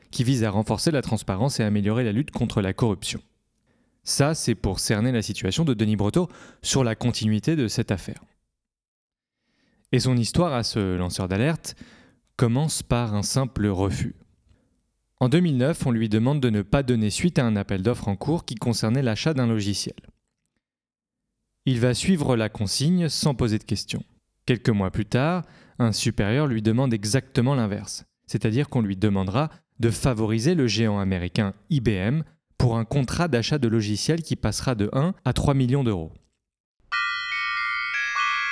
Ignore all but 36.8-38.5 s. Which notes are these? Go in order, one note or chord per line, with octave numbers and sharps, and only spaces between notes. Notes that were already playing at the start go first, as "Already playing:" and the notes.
D6 F6 F#6 A#6 B6 D#7
C#7 G7
C7
G#6 D7 E7
C#6 D6 F#6 B6 D#7 G7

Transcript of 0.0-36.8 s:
qui vise à renforcer la transparence et améliorer la lutte contre la corruption. Ça, c'est pour cerner la situation de Denis Breteau sur la continuité de cette affaire. Et son histoire à ce lanceur d'alerte commence par un simple refus. En 2009, on lui demande de ne pas donner suite à un appel d'offres en cours qui concernait l'achat d'un logiciel. Il va suivre la consigne sans poser de questions. Quelques mois plus tard, un supérieur lui demande exactement l'inverse, c'est-à-dire qu'on lui demandera de favoriser le géant américain IBM pour un contrat d'achat de logiciels qui passera de 1 à 3 millions d'euros.